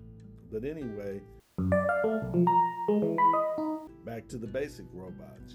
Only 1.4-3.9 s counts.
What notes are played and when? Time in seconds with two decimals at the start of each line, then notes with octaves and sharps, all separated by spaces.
1.58 F#2
1.72 D5
1.89 F5
2.04 A3
2.22 B1
2.34 F3
2.47 A#5
2.88 G#3
3.02 E3
3.18 B5
3.33 D#5
3.58 D#4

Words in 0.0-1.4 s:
But anyway,